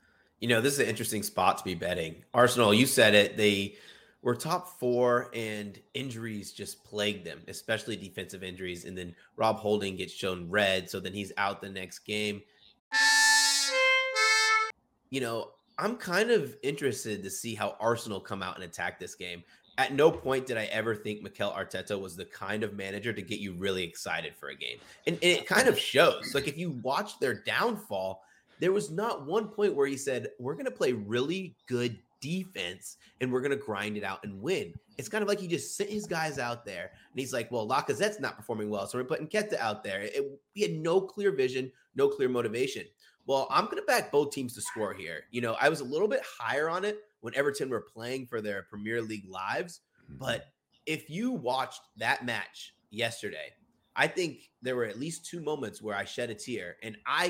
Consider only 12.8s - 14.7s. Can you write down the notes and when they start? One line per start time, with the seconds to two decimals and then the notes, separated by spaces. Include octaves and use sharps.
12.93 C#4 A5
13.70 C5
14.15 A4 C5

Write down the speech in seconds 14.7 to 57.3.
You know, I'm kind of interested to see how Arsenal come out and attack this game. At no point did I ever think Mikel Arteta was the kind of manager to get you really excited for a game. And, and it kind of shows. Like if you watch their downfall, there was not one point where he said, We're going to play really good defense and we're going to grind it out and win. It's kind of like he just sent his guys out there and he's like, well, Lacazette's not performing well. So we're putting Nketiah out there. It, we had no clear vision, no clear motivation. Well, I'm going to back both teams to score here. You know, I was a little bit higher on it when Everton were playing for their Premier League lives. Mm-hmm. But if you watched that match yesterday, I think there were at least two moments where I shed a tear, and I